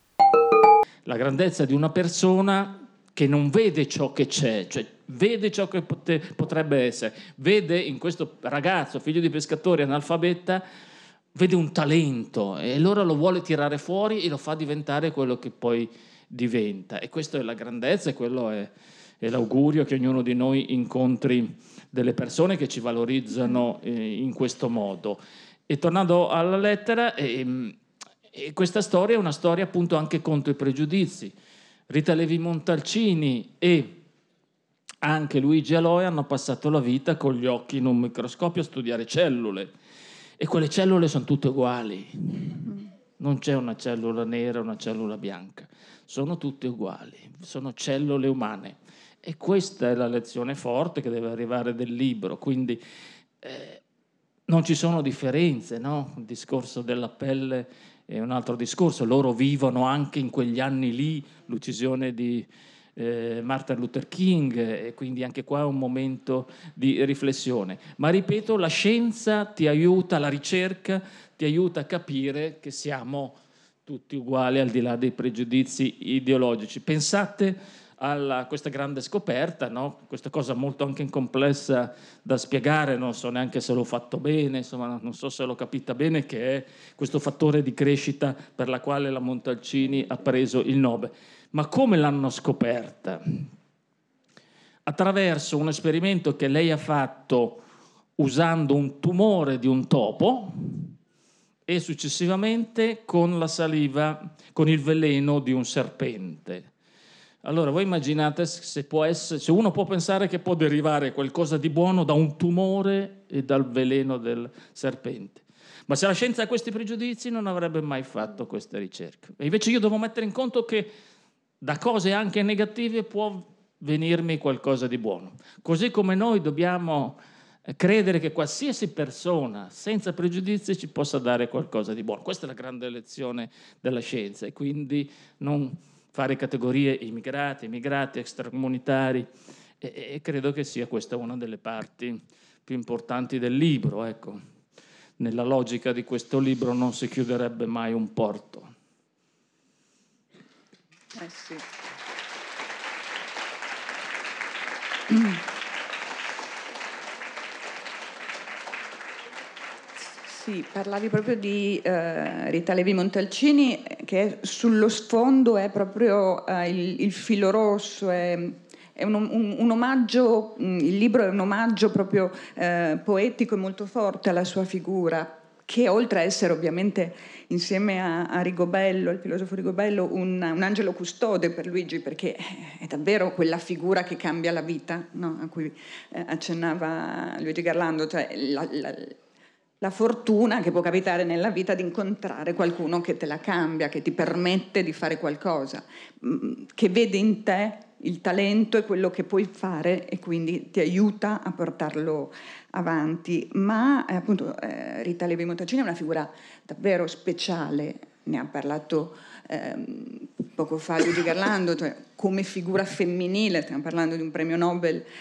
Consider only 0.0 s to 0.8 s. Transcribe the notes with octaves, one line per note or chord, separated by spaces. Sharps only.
G5
A#4
A4
G#5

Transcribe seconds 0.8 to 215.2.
la grandezza di una persona che non vede ciò che c'è, cioè vede ciò che pote- potrebbe essere, vede in questo ragazzo, figlio di pescatori, analfabeta, vede un talento e allora lo vuole tirare fuori e lo fa diventare quello che poi diventa. E questa è la grandezza e quello è, è l'augurio che ognuno di noi incontri delle persone che ci valorizzano eh, in questo modo. E tornando alla lettera, eh, eh, questa storia è una storia appunto anche contro i pregiudizi. Rita Levi Montalcini e anche Luigi Aloe hanno passato la vita con gli occhi in un microscopio a studiare cellule e quelle cellule sono tutte uguali. Non c'è una cellula nera, una cellula bianca, sono tutte uguali, sono cellule umane. E questa è la lezione forte che deve arrivare del libro. Quindi eh, non ci sono differenze, no? Il discorso della pelle è un altro discorso. Loro vivono anche in quegli anni lì l'uccisione di, eh, Martin Luther King e quindi anche qua è un momento di riflessione. Ma ripeto, la scienza ti aiuta, la ricerca ti aiuta a capire che siamo tutti uguali al di là dei pregiudizi ideologici. Pensate a questa grande scoperta, no? questa cosa molto anche complessa da spiegare, non so neanche se l'ho fatto bene, insomma, non so se l'ho capita bene, che è questo fattore di crescita per la quale la Montalcini ha preso il Nobel. Ma come l'hanno scoperta? Attraverso un esperimento che lei ha fatto usando un tumore di un topo e successivamente con la saliva, con il veleno di un serpente. Allora, voi immaginate se, essere, se, uno può pensare che può derivare qualcosa di buono da un tumore e dal veleno del serpente. Ma se la scienza ha questi pregiudizi non avrebbe mai fatto queste ricerche. E invece io devo mettere in conto che da cose anche negative può venirmi qualcosa di buono. Così come noi dobbiamo eh, credere che qualsiasi persona senza pregiudizi ci possa dare qualcosa di buono. Questa è la grande lezione della scienza e quindi non fare categorie immigrati, immigrati, extracomunitari e, e credo che sia questa una delle parti più importanti del libro. Ecco. Nella logica di questo libro non si chiuderebbe mai un porto. Eh sì. Sì, parlavi proprio di eh, Rita Levi Montalcini, che sullo sfondo è proprio eh, il, il, filo rosso, è, è un, un, un, omaggio, mm, il libro è un omaggio proprio eh, poetico e molto forte alla sua figura, che oltre a essere ovviamente insieme a, a Rigobello, al filosofo Rigobello, un, un, angelo custode per Luigi, perché è davvero quella figura che cambia la vita, no? a cui eh, accennava Luigi Garlando, cioè la, la, la fortuna che può capitare nella vita di incontrare qualcuno che te la cambia, che ti permette di fare qualcosa, mm, che vede in te il talento e quello che puoi fare e quindi ti aiuta a portarlo avanti. Ma eh, appunto eh, Rita Levi Montalcini è una figura davvero speciale, ne ha parlato ehm, poco fa Luigi Garlando, cioè come figura femminile, stiamo parlando di un premio Nobel